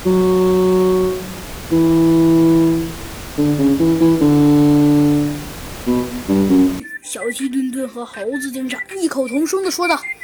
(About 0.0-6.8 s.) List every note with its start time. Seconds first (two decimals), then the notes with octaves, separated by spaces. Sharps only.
0.06 F#3
1.72 E3
3.38 D3
3.59 C#3
3.80 E3
4.01 E3
4.22 D3
5.87 B2
6.29 G2
6.50 F#2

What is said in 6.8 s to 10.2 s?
小鸡墩墩和猴子警长异口同声的说道